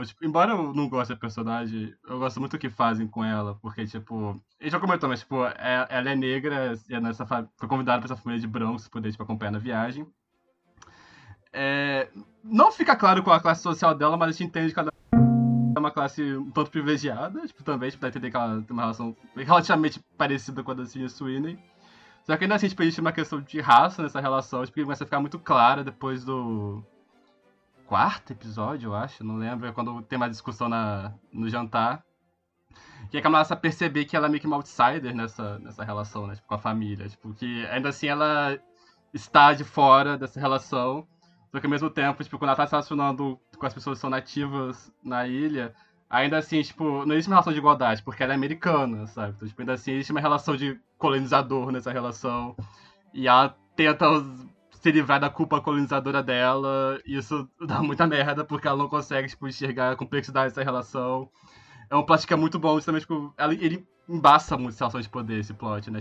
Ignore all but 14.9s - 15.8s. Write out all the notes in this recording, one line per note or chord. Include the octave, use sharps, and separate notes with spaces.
C3 A#3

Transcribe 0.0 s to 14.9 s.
Tipo, embora eu não goste da personagem, eu gosto muito do que fazem com ela. Porque, tipo, gente já comentou, mas, tipo, é- ela é negra e é nessa foi convidada pra essa família de brancos poder, tipo, acompanhar na viagem. É, não fica claro qual é a classe social dela, mas a gente entende que ela